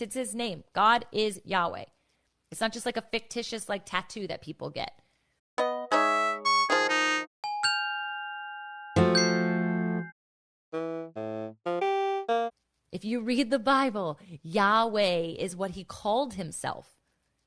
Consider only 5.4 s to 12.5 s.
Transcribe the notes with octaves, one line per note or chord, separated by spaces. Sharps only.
B3 D#5
G#3 D#4 C#5 E5
C#6
D#3 F3 G#4
D#4
G#5
F6 G6 F7
F3 A3 F#4
G6 C7
E3
A2
F3
G4
A#3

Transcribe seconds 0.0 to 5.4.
It's His name. God is Yahweh. It's not just like a fictitious like tattoo that people get.